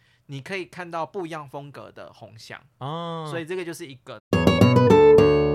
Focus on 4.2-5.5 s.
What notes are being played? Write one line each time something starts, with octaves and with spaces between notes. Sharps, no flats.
E2 C#5
C#5
B2 C#5
B4
D2 A4
D2 C#5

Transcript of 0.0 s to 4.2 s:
你可以看到不一样风格的红翔哦，所以这个就是一个。